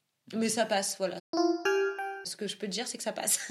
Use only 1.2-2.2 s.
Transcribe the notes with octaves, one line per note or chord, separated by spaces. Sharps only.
E4 F4
G4 G5 G#5 F6
G5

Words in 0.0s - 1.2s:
Mais ça passe, voilà.